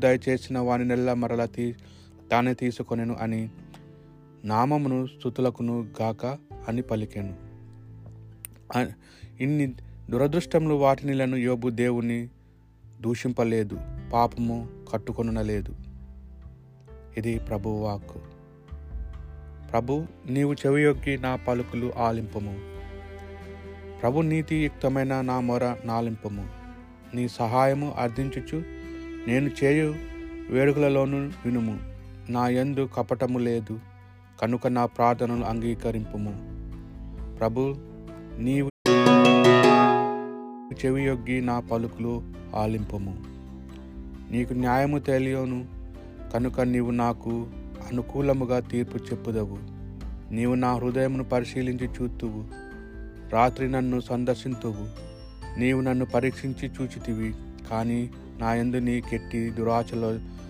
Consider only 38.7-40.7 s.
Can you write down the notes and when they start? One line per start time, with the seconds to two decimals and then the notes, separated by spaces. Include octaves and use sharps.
38.86 B2 C#5
39.06 B3 C#5
39.25 B3 E5
39.44 B2 E5
39.63 B2 G#4